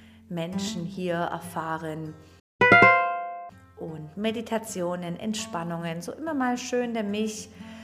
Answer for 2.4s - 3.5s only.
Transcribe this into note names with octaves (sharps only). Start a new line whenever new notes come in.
B4
F5
C5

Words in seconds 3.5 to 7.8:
und Meditationen, Entspannungen, so immer mal schön der mich